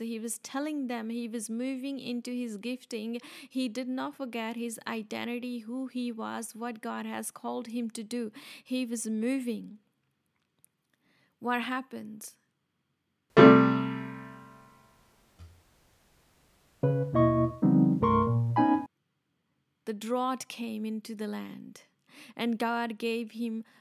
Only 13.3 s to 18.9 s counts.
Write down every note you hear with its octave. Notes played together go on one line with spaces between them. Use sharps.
C3 G3 A3
C#3 B4
D#2 B2 A#3 E4 D#5 C#6
D3 F3 G3 B3 C4 D#4
C2 G2 A3 A#4 C6 C#6
A#2
B3 C#4 D#4 G#5 B5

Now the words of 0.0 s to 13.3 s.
He was telling them he was moving into his gifting. He did not forget his identity, who he was, what God has called him to do. He was moving what happened?